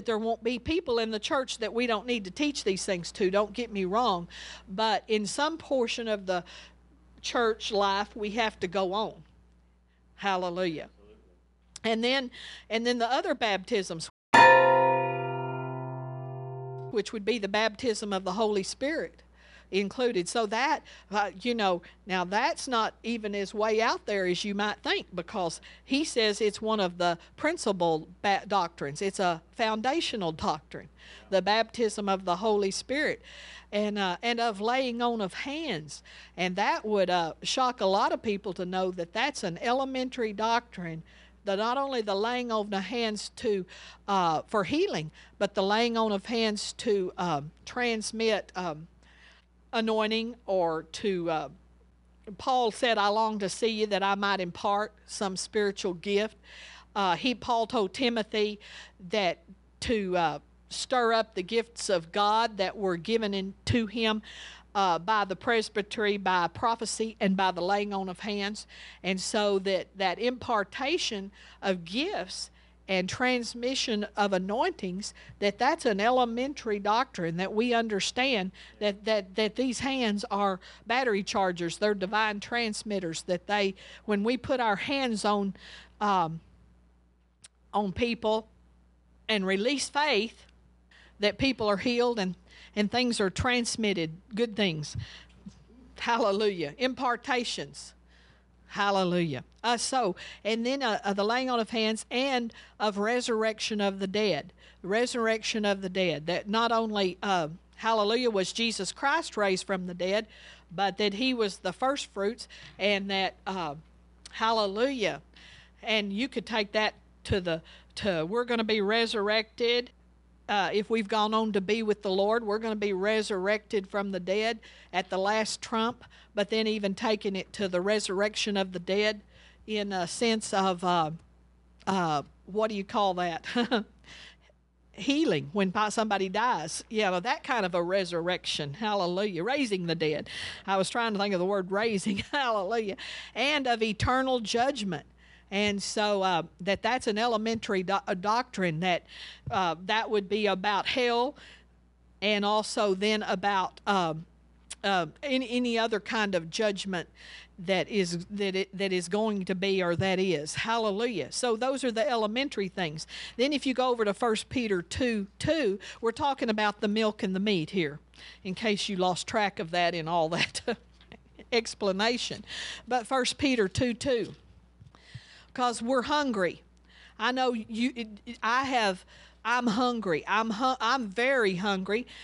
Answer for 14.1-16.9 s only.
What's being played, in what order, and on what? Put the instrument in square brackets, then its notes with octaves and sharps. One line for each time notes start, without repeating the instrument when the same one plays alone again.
[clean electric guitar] C3 F4 B4 [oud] C4 D#4 [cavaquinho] A5 [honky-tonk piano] A#5 A#6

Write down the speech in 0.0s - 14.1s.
there won't be people in the church that we don't need to teach these things to, don't get me wrong. But in some portion of the church life, we have to go on. Hallelujah. And then and then the other baptisms,